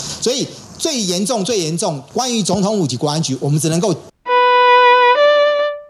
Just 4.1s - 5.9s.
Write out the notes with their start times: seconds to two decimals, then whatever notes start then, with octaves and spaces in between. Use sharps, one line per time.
4.28 B4
5.17 D5